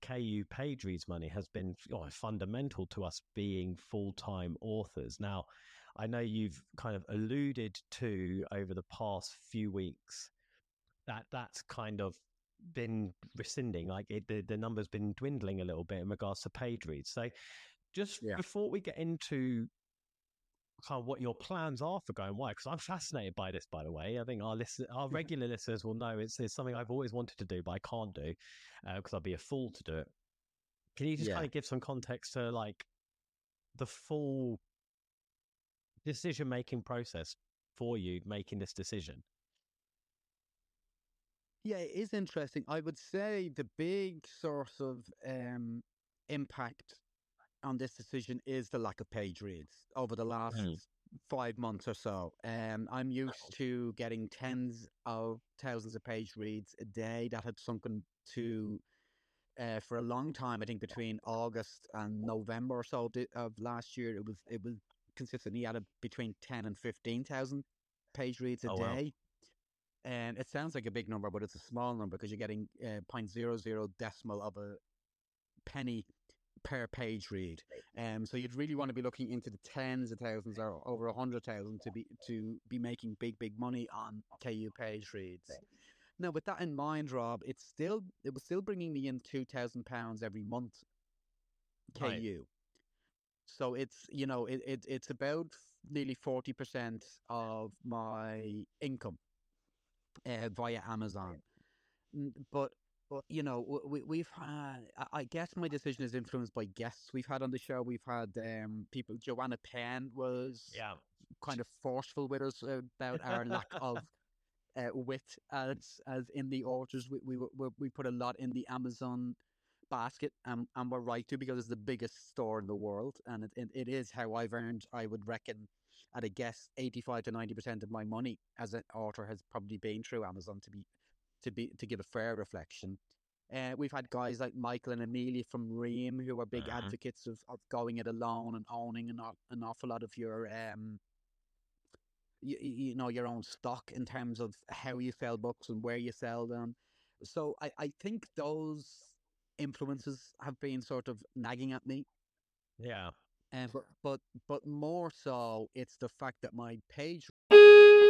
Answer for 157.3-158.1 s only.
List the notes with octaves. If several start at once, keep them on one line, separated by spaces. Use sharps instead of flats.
G#4